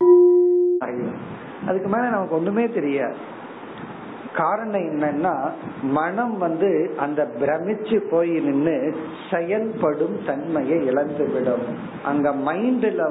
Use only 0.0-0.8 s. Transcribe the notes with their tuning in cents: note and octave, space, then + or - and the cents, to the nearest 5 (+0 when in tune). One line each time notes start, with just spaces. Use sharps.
F4 +30